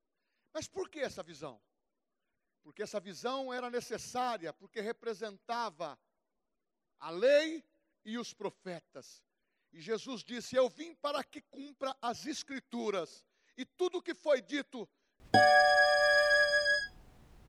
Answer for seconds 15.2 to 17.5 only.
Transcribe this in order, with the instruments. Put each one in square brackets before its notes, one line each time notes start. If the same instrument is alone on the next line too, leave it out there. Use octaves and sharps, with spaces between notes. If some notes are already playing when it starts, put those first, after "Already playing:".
[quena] D5 [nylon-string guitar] F#5 [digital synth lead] G#6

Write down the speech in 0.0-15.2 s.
Mas por que essa visão? Porque essa visão era necessária, porque representava a lei e os profetas. E Jesus disse: Eu vim para que cumpra as Escrituras e tudo o que foi dito